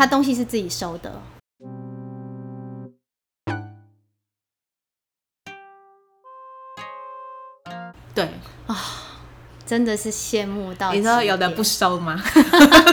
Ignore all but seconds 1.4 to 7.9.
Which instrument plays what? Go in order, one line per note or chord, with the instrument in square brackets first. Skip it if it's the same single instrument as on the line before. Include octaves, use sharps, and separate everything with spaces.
[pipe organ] B2 G3 C4
[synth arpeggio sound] G#2 D4 E4 F#5 G5 F#6
[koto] G4
[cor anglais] C5
[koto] G#4 C#5 D#5 [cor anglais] C5
[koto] F3 A#3 [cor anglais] F5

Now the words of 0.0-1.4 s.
她东西是自己收的，